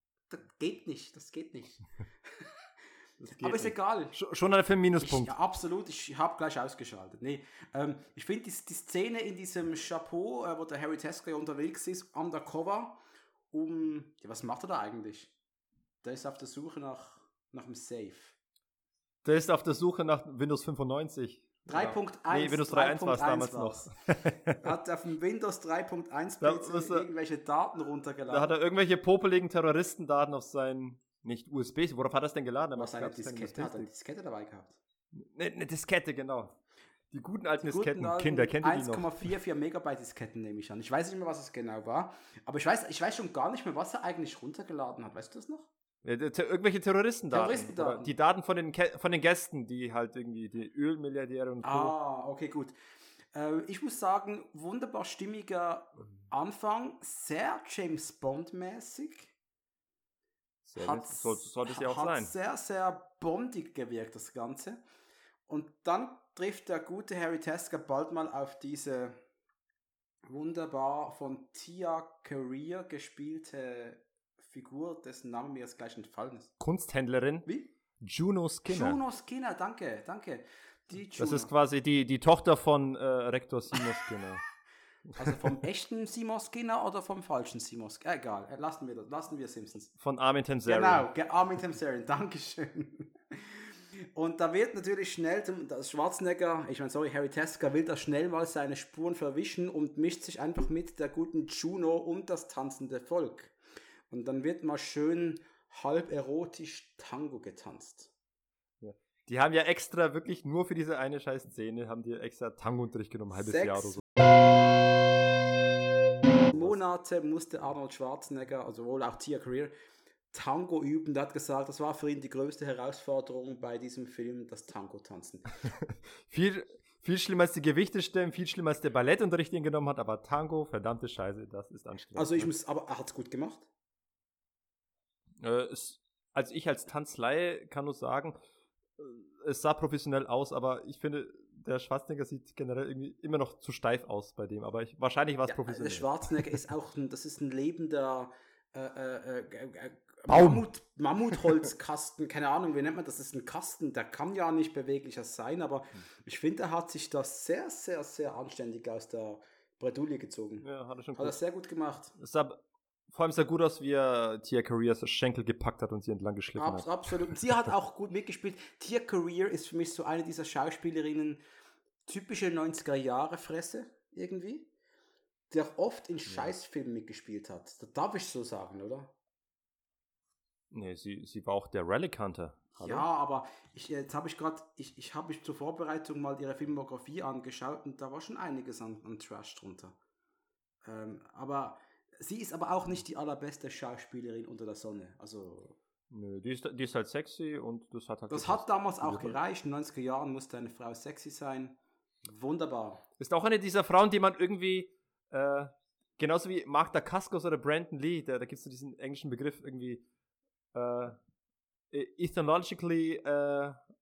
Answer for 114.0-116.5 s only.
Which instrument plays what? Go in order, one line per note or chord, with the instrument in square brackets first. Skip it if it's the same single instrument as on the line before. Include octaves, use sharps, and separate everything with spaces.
[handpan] B2 F5 [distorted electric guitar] C5 B5
[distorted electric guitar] F3 B3 [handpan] C4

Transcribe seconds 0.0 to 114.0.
das geht nicht, das geht nicht. Das Aber ist nicht. egal. Schon ein Minuspunkt. ja, absolut. Ich habe gleich ausgeschaltet. Nee, ähm, ich finde die, die Szene in diesem Chapeau, äh, wo der Harry Tesker unterwegs ist, undercover, um. Ja, was macht er da eigentlich? Der ist auf der Suche nach, nach einem Safe. Der ist auf der Suche nach Windows 95. 3.1. Nee, Windows 3.1 war es damals noch. hat auf dem Windows 3.1 PC irgendwelche Daten runtergeladen. Da hat er irgendwelche popeligen Terroristendaten auf seinen, nicht USB, worauf hat er es denn geladen? Was seine Diskette, hat er eine Diskette dabei gehabt? Eine ne Diskette, genau. Die guten alten die Disketten, guten Kinder, kennt ihr die noch? 1,44 Megabyte Disketten nehme ich an. Ich weiß nicht mehr, was es genau war. Aber ich weiß, ich weiß schon gar nicht mehr, was er eigentlich runtergeladen hat. Weißt du das noch? Ja, irgendwelche Terroristendaten. Terroristendaten. Die Daten von den, von den Gästen, die halt irgendwie die Ölmilliardäre und Co. Ah, okay, gut. Äh, ich muss sagen, wunderbar stimmiger Anfang, sehr James Bond-mäßig. Hat, sollte es ja auch hat sein. sehr, sehr bondig gewirkt, das Ganze. Und dann trifft der gute Harry Tesker bald mal auf diese wunderbar von Tia Career gespielte Figur, dessen Name mir jetzt gleich entfallen ist. Kunsthändlerin? Wie? Juno Skinner. Juno Skinner, danke, danke. Die Das ist quasi die, die Tochter von äh, Rektor Simo Skinner. Also vom echten Simo Skinner oder vom falschen Simo Skinner? Egal, lassen wir das, lassen wir Simpsons. Von Armin Tamsarian. Genau, Armin Tamsarian, Dankeschön. Und da wird natürlich schnell, das Schwarzenegger, ich meine, sorry, Harry Tesker will da schnell mal seine Spuren verwischen und mischt sich einfach mit der guten Juno und das tanzende Volk. Und dann wird mal schön halb erotisch Tango getanzt. Ja. Die haben ja extra wirklich nur für diese eine scheiß Szene, haben die extra Tango-Unterricht genommen, halbes Sechs Jahr oder so.